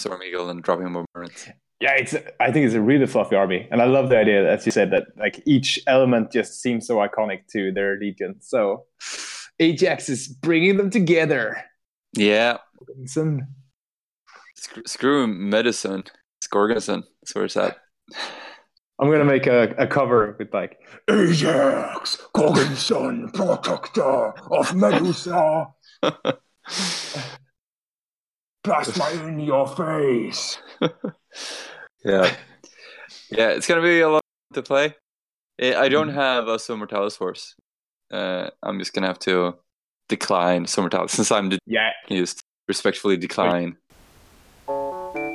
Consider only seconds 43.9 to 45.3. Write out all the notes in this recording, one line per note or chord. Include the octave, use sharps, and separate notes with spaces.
C#3 C#5 A5
F#3
D3 E4 F#5 D7